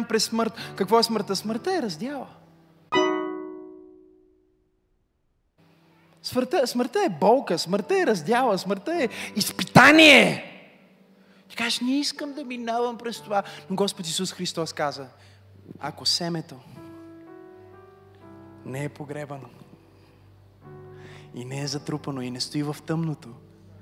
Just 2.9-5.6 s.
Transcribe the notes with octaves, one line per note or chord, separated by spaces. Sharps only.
D#4 F#4 B5 D#6